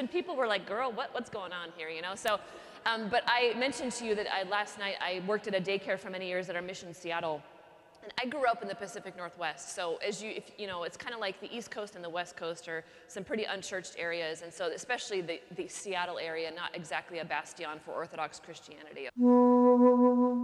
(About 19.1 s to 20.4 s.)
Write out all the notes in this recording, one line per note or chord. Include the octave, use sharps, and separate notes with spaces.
B3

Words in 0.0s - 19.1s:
and people were like, girl, what, what's going on here, you know? So um, but I mentioned to you that I, last night I worked at a daycare for many years at our mission in Seattle. And I grew up in the Pacific Northwest, so as you, if, you know, it's kind of like the East Coast and the West Coast are some pretty unchurched areas, and so especially the, the Seattle area, not exactly a bastion for Orthodox Christianity.